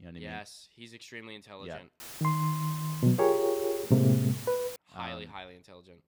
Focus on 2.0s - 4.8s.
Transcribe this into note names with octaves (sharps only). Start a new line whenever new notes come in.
D#3 C6
B2 F#3
F4 G4 G#4 A#4 C#5
A2 C3 G#3 A#3
B4